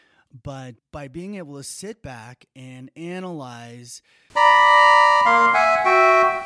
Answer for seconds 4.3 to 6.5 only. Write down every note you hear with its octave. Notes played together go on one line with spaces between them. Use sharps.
D5 A#5 B5
A#3 F5 C6
E5 F#5 G#5
F#4 E5 G5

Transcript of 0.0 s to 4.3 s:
But by being able to sit back and analyze